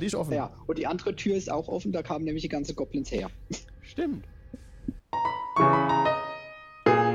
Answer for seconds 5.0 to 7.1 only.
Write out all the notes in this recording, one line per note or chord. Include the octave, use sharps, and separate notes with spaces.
A#5
B5
E2 C#3 E3 C#6
B5
A#5
D#5
A#2 G#4